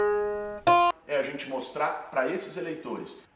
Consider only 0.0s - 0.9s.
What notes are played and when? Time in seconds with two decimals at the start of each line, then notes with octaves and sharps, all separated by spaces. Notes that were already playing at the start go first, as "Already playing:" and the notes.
Already playing: G#3
0.67 F4